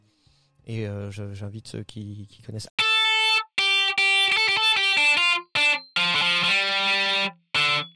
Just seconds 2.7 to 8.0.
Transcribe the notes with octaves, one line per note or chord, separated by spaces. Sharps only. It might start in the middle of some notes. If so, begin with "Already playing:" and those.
A4
G4
G4
G4
A4
G4
A4
G4
D4
F4
D4
F3
D3
F3
F3
G3
D3